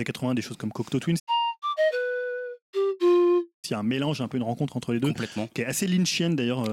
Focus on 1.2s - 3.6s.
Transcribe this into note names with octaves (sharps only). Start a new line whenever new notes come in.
A#5
D6
D#5
B4
G4
F4